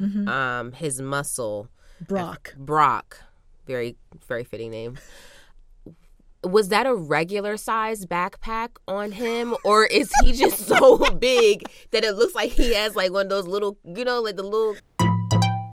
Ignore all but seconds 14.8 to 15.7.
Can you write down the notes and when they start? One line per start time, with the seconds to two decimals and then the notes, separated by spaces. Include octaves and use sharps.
14.99 A2 F3 B5
15.31 A2 F3 B5
15.42 G5